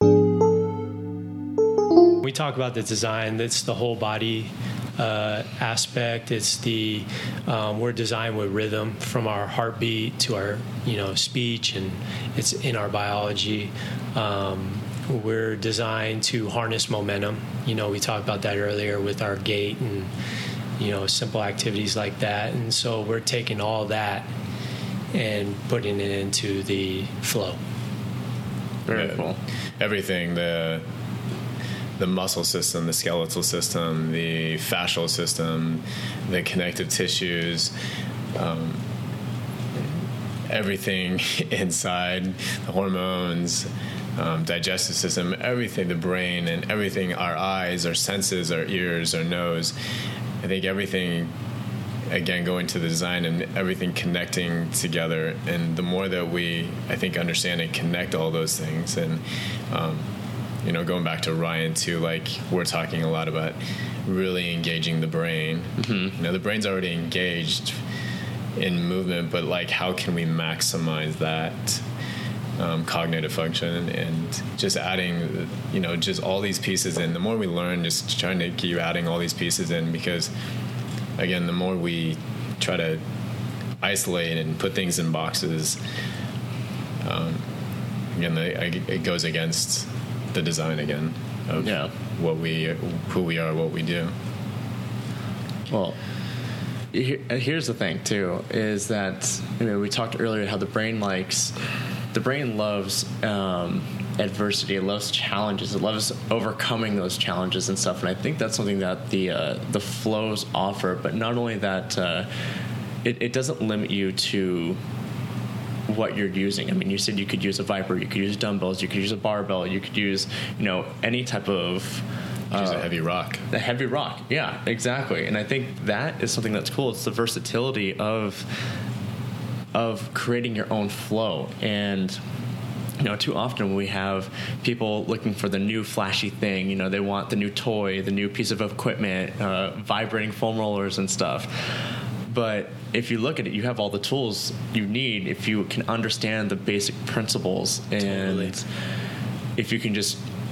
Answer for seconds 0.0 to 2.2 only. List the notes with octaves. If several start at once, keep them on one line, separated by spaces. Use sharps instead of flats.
G#2 F3 B3 D4 G#4
A4
A4
G#4
E4
F4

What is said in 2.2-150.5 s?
we talk about the design, it's the whole body uh, aspect. It's the um, we're designed with rhythm from our heartbeat to our you know speech, and it's in our biology. Um, we're designed to harness momentum. You know, we talked about that earlier with our gait and you know simple activities like that. And so we're taking all that and putting it into the flow. Very cool. Everything the the muscle system, the skeletal system, the fascial system, the connective tissues, um, everything inside, the hormones, um, digestive system, everything, the brain, and everything, our eyes, our senses, our ears, our nose. I think everything, again, going to the design and everything connecting together. And the more that we, I think, understand and connect all those things, and um, you know, going back to Ryan too, like we're talking a lot about really engaging the brain. Mm-hmm. You know, the brain's already engaged in movement, but like, how can we maximize that? Um, cognitive function and just adding, you know, just all these pieces in. The more we learn, just trying to keep adding all these pieces in because, again, the more we try to isolate and put things in boxes, um, again, it goes against the design again of yeah. what we who we are, what we do. Well, here's the thing too is that you know, we talked earlier how the brain likes the brain loves um, adversity it loves challenges it loves overcoming those challenges and stuff and i think that's something that the uh, the flows offer but not only that uh, it, it doesn't limit you to what you're using. I mean, you said you could use a Viper, you could use dumbbells, you could use a barbell, you could use, you know, any type of. Uh, use a heavy rock. The heavy rock, yeah, exactly. And I think that is something that's cool. It's the versatility of of creating your own flow and you know, too often we have people looking for the new flashy thing. You know, they want the new toy, the new piece of equipment, uh, vibrating foam rollers and stuff. But if you look at it, you have all the tools you need if you can understand the basic principles and totally. if you can just